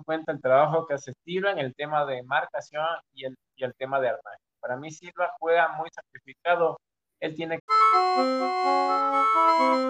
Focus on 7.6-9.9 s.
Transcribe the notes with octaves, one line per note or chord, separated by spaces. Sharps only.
A4 C6
C#6
F#4 C6
C4
F#4
C#4
A4
A4 C#6
E4
C6
C4 C#6
C6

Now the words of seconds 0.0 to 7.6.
cuenta el trabajo que hace Silva en el tema de marcación y el, y el tema de armaje. Para mí Silva juega muy sacrificado, él tiene